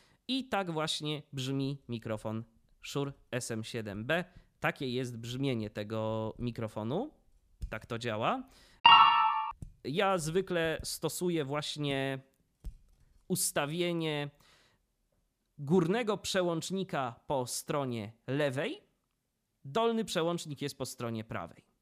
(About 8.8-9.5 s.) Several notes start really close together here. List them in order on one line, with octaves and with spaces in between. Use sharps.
A#5 C#6 E6 A5 D6